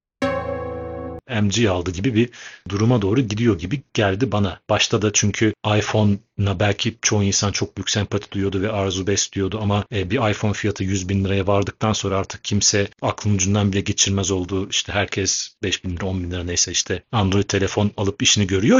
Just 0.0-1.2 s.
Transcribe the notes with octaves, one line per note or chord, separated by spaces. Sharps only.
E2 A2 C4 C#5